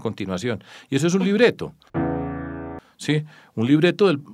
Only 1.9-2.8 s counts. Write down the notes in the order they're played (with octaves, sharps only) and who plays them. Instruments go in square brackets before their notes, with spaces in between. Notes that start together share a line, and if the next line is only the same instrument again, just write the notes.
[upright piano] E2 C#3 E3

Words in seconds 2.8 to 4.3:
¿sí? Un libreto del...